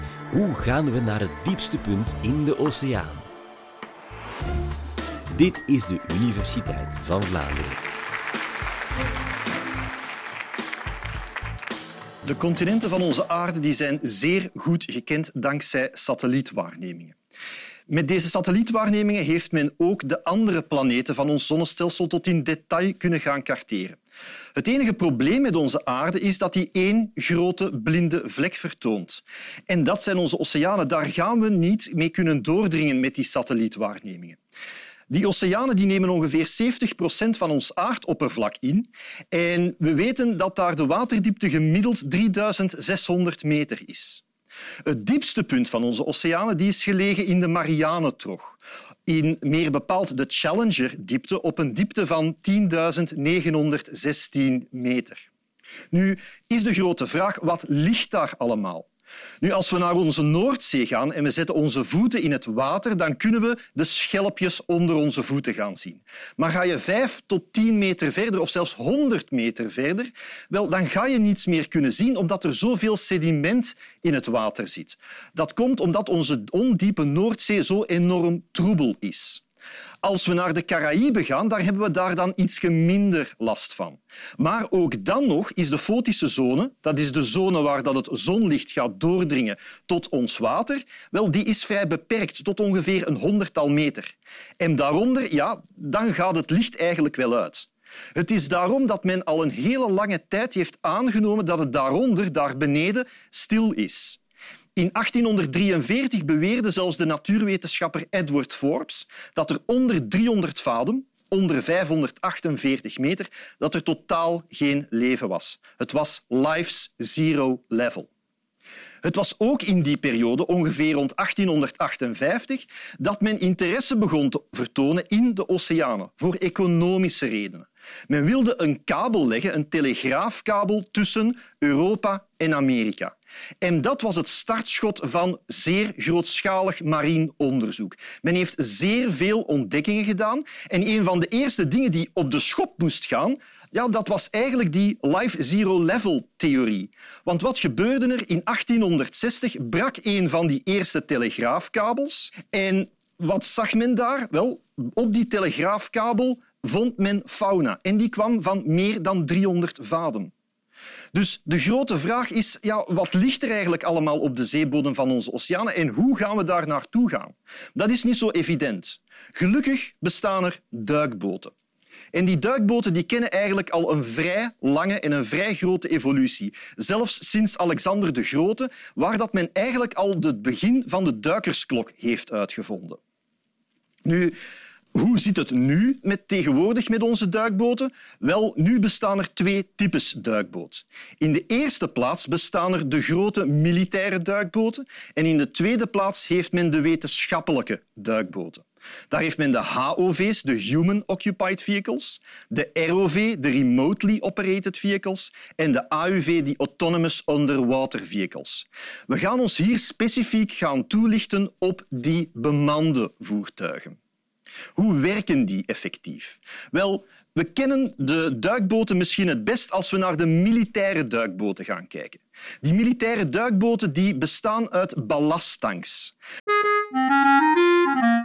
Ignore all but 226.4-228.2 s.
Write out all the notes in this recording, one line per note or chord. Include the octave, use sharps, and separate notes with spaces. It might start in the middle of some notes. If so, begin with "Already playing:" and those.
G#4
G#4
C4
C#4
C#4
D#4
F4
C#4
C4
A#3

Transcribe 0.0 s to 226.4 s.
Hoe gaan we naar het diepste punt in de oceaan? Dit is de Universiteit van Vlaanderen. De continenten van onze aarde die zijn zeer goed gekend dankzij satellietwaarnemingen. Met deze satellietwaarnemingen heeft men ook de andere planeten van ons zonnestelsel tot in detail kunnen gaan karteren. Het enige probleem met onze aarde is dat die één grote blinde vlek vertoont. En dat zijn onze oceanen. Daar gaan we niet mee kunnen doordringen met die satellietwaarnemingen. Die oceanen die nemen ongeveer 70 procent van ons aardoppervlak in. En we weten dat daar de waterdiepte gemiddeld 3600 meter is. Het diepste punt van onze oceanen die is gelegen in de Marianentrog. In meer bepaald de Challenger-diepte op een diepte van 10.916 meter. Nu is de grote vraag, wat ligt daar allemaal? Nu, als we naar onze Noordzee gaan en we zetten onze voeten in het water, dan kunnen we de schelpjes onder onze voeten gaan zien. Maar ga je vijf tot tien meter verder of zelfs honderd meter verder, wel, dan ga je niets meer kunnen zien omdat er zoveel sediment in het water zit. Dat komt omdat onze ondiepe Noordzee zo enorm troebel is. Als we naar de Caraïben gaan, daar hebben we daar dan iets minder last van. Maar ook dan nog is de fotische zone, dat is de zone waar dat het zonlicht gaat doordringen tot ons water, wel, die is vrij beperkt, tot ongeveer een honderdtal meter. En daaronder, ja, dan gaat het licht eigenlijk wel uit. Het is daarom dat men al een hele lange tijd heeft aangenomen dat het daaronder, daar beneden, stil is. In 1843 beweerde zelfs de natuurwetenschapper Edward Forbes dat er onder 300 vaden, onder 548 meter, dat er totaal geen leven was. Het was life's zero level. Het was ook in die periode, ongeveer rond 1858, dat men interesse begon te vertonen in de oceanen, voor economische redenen. Men wilde een kabel leggen, een telegraafkabel tussen Europa en Amerika. En dat was het startschot van zeer grootschalig marien onderzoek. Men heeft zeer veel ontdekkingen gedaan en een van de eerste dingen die op de schop moest gaan, ja, dat was eigenlijk die life zero level theorie. Want wat gebeurde er? In 1860 brak een van die eerste telegraafkabels en wat zag men daar? Wel, op die telegraafkabel vond men fauna en die kwam van meer dan 300 vaden. Dus de grote vraag is, ja, wat ligt er eigenlijk allemaal op de zeebodem van onze oceanen en hoe gaan we daar naartoe gaan? Dat is niet zo evident. Gelukkig bestaan er duikboten. En die duikboten die kennen eigenlijk al een vrij lange en een vrij grote evolutie. Zelfs sinds Alexander de Grote, waar dat men eigenlijk al het begin van de duikersklok heeft uitgevonden. Nu, hoe zit het nu met tegenwoordig met onze duikboten? Wel, nu bestaan er twee types duikboot. In de eerste plaats bestaan er de grote militaire duikboten en in de tweede plaats heeft men de wetenschappelijke duikboten. Daar heeft men de HOV's, de Human Occupied Vehicles, de ROV, de Remotely Operated Vehicles, en de AUV, de Autonomous Underwater Vehicles. We gaan ons hier specifiek gaan toelichten op die bemande voertuigen. Hoe werken die effectief? Wel, we kennen de duikboten misschien het best als we naar de militaire duikboten gaan kijken. Die militaire duikboten die bestaan uit ballasttanks.